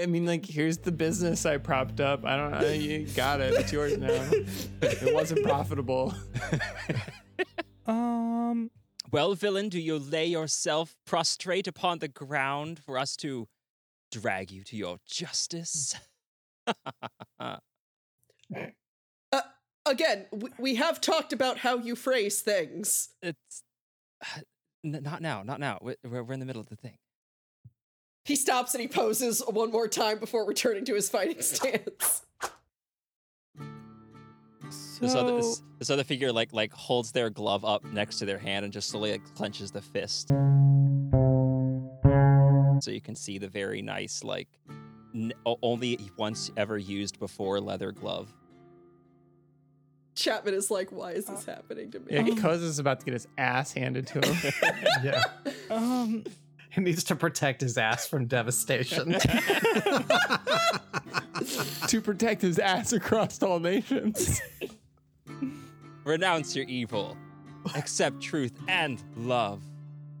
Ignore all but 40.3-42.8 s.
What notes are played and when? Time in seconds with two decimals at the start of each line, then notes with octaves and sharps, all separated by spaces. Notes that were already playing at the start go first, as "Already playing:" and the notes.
Already playing: C#3
41.13 C3
42.05 C#3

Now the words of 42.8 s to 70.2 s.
so you can see the very nice like n- only once ever used before leather glove. Chapman is like, why is this happening to me? Yeah, Koza's about to get his ass handed to him. Yeah. um, He needs to protect his ass from devastation. to protect his ass across all nations. Renounce your evil, accept truth and love.